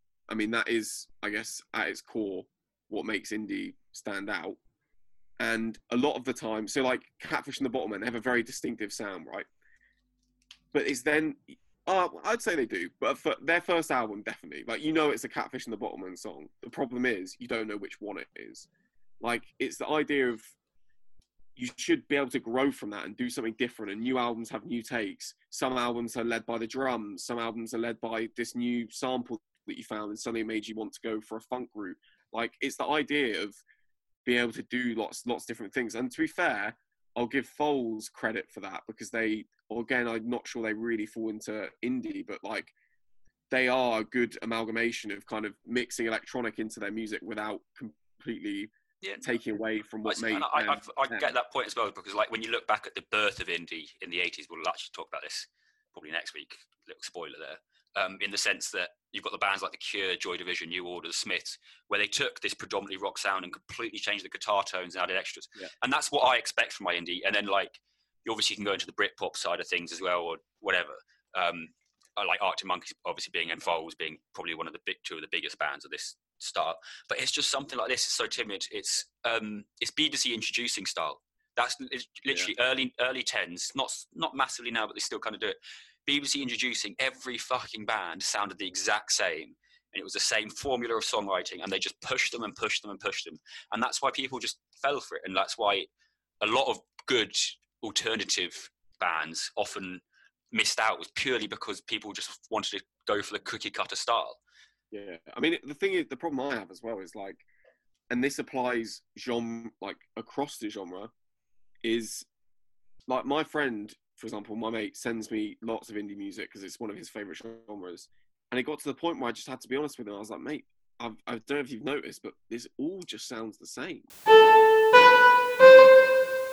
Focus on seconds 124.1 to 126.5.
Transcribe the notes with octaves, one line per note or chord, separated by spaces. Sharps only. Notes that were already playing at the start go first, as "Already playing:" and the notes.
A4
B4
C5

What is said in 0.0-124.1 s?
i mean that is i guess at its core what makes indie stand out and a lot of the time so like Catfish and the Bottlemen they have a very distinctive sound right but it's then Oh, I'd say they do, but their first album, definitely. Like you know, it's a Catfish and the Bottlemen song. The problem is you don't know which one it is. Like it's the idea of you should be able to grow from that and do something different. And new albums have new takes. Some albums are led by the drums. Some albums are led by this new sample that you found, and suddenly made you want to go for a funk route. Like it's the idea of being able to do lots, lots of different things. And to be fair, I'll give Foals credit for that because they, again, I'm not sure they really fall into indie, but like they are a good amalgamation of kind of mixing electronic into their music without completely Yeah, taking away from what made. I, I, I get that point as well because, like, when you look back at the birth of indie in the '80s, we'll actually talk about this probably next week. Little spoiler there. Um, in the sense that you've got the bands like The Cure, Joy Division, New Order, The Smiths, where they took this predominantly rock sound and completely changed the guitar tones and added extras. Yeah. And that's what I expect from my indie. And then, like, you obviously can go into the Britpop side of things as well, or whatever. Um, I like Arctic Monkeys, obviously being involved, being probably one of the big two of the biggest bands of this style. But it's just something like this. It's so timid. It's um, it's BBC introducing style. That's literally early early tens. Not not massively now, but they still kind of do it. BBC introducing every fucking band sounded the exact same, and it was the same formula of songwriting, and they just pushed them and pushed them and pushed them, and that's why people just fell for it, and that's why a lot of good alternative bands often missed out was purely because people just wanted to go for the cookie cutter style. Yeah, I mean the thing is, the problem I have as well is like, and this applies genre like across the genre, is like my friend, for example, my mate sends me lots of indie music because it's one of his favorite genres, and it got to the point where I just had to be honest with him. I was like, mate, I've, I don't know if you've noticed, but this all just sounds the same.